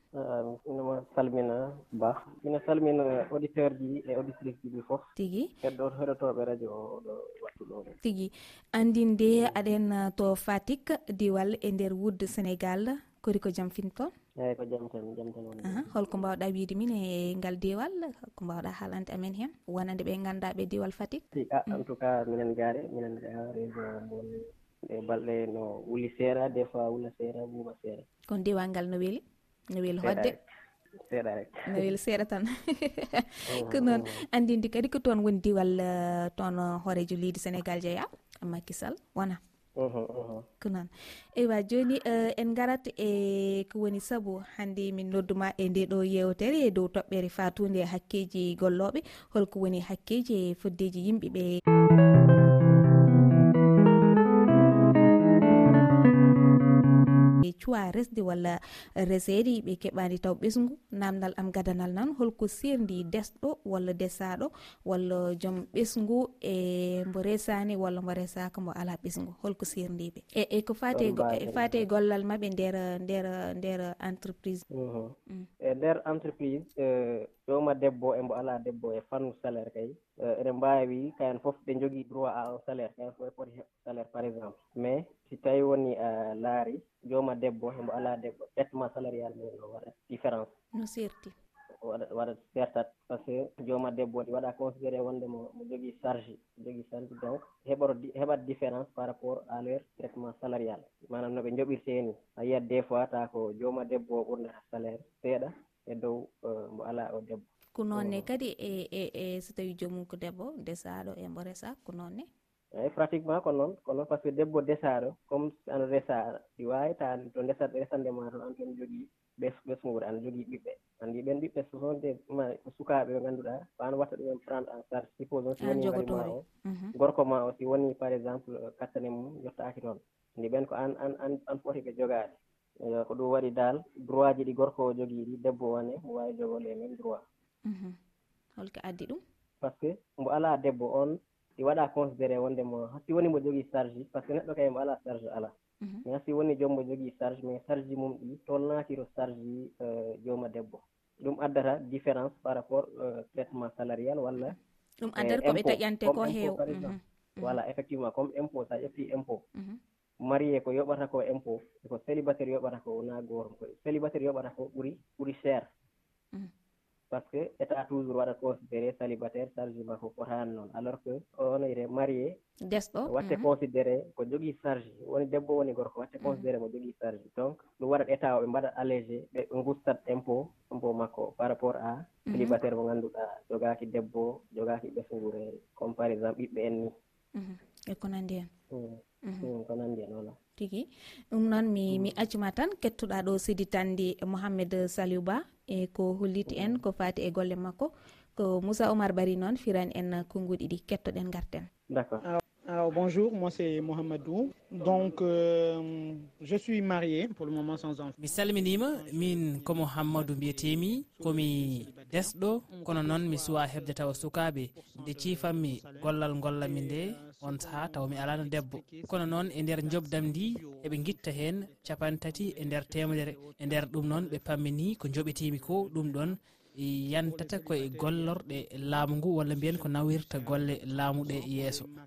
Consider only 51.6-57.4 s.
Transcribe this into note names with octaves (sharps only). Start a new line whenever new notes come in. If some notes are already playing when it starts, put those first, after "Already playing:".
E3 A4
E3
C#5
C3
C5
C3
E3
C3
B3
E3
E3 B4
G#3
A#4
G#3
A4
B3
C3 E4
G#3
G#3 D#4
E3
A3 D4
C#3
D4
C#3
B3
C#3
C#3
C#3
C#3
C#3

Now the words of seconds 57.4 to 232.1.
cuwa resde walla resede ɓe keɓani taw ɓesgu namdal am gadanal nan holko serdi desɗo walla desaɗo walla joom ɓesgu e mbo resani walla mbo resaka mbo ala ɓesgu holko serdiɓe e e ko fate e fate gollal mabɓe nder nder nder entreprise. e nder entreprise e, ƴowma debbo e mbo alaa debbo e fannu salaire kay e, eɗen mbaawi kayen fof ɓe jogii droit à un salaire kayen fof e poti heɓ salaire par exemple. Mais si tawi woni a laari jooma debbo hembo alaa debbo ɓetma salarial mumen o waɗa différence. No seerti. waɗa pertat par ce que jooma debbo ɗi waɗa considéré wonde mo mo jogii charge jogii charge. Donc heɓoro heɓat différence par rapport à leur traitement salarial. Manam no ɓe joɓirte ni a yiyat des fois ta ko jooma debbo o ɓurnata salaire seeɗa e dow euh, mo alaa o debbo. Ko noonne kadi e e e so tawi joomum ko debbo desaaɗo e mbo resa ko noonne eeyi eh, pratiquement ko noon ko noon par ce que debbo desaaɗo comme an resa ɗi waawi ta to ndesat resande ma toon an toon jogii ɓesnuure ana jogii ɓiɓɓe. Anndi ɓen ɓiɓɓe so soonde ma sukaaɓe ɓe ngannduɗaa ko aan watta ɗumen prendre en charge. Suppose on si woni ma o mhm. gorko ma o si woni par exemple kattane mum yottaaki toon. Anndi ɓen ko an an an foti ɓe jogaade. Ko ɗum waɗi daal droit ji ɗi gorko o jogii ɗi debbo one mo waawi jogole les même droit. Mhm. Holko addi ɗum? Par ce que mbo alaa debbo on ɗi waɗa considéré wonde mo si woni mbo jogii charge par ce que neɗɗo kay mbo alaa charge alaa. Mhm. mais si woni joommo e jogii charge mais charge ji mum ɗi toon charge ji e, jooma debbo. Ɗum addata différence par rapport e, traitement salarial walla ɗum addata ko ɓe taƴante ko heew. Mhm. voilà mhm. effectivement comme impôt sa ƴetti ƴettii impôt. Marié ko yoɓata ko impôt eko célibataire yoɓata ko wonaa goorum ko célibataire yoɓata ko ɓuri ɓuri cher. par ce que état toujours waɗat considéré célibataire charge makko ko haan noon alors que ono ire marié. Desɗo watte mhm. considéré ko jogii charge woni debbo woni gorko watte mhm. considéré mo jogii charge. Donc ɗum waɗat état o ɓe mbaɗa allégé ɓe gustat impôt impôt makko par rapport à mhm. célibataire mo ngannduɗaa. Jogaaki debbo jogaaki ɓesngureeri comme par exemple ɓiɓɓe en ni e ko nanndi hen mm. mm, ko nanndi hen voilà. tigui ɗum noon mi mi accuma tan kettuɗa ɗo sidi tandi mouhamed saliou ba e ko holliti en ko fati e golle makko. Ko moussa oumar bari noon firani en konnguɗi ɗi kettoɗen garten d' accord Alors bonjour, moi c'est Mouhamadou. Donc euh, je suis marié pour le moment sans enfant. Mi salminima min ko mouhammadou mbiyetemi komi desɗo kono noon mi suwa hebde tawa sukaɓe nde ciifanmi gollal gollami nde on saaha tawa mi alano debbo kono noon e nder jobdam ndi eɓe guitta hen capan tati e nder temedere e nder ɗum noon ɓe pammini ko joɓetimi ko ɗum ɗon E yantata koye gollorɗe laamu ngu walla mbiyen ko nawirta golle laamuɗe yeeso.